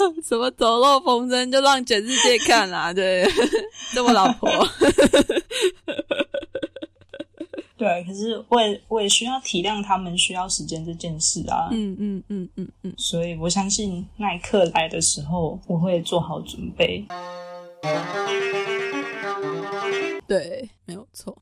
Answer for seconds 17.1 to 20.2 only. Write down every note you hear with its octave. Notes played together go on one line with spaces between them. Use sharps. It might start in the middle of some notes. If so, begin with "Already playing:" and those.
Already playing: F3
D3
E3
F3
G3
A3
A#3
G3
A3
A#3
C#4
A#3
A3
G3
D3
E3
G3
G3
A3
A#3
E4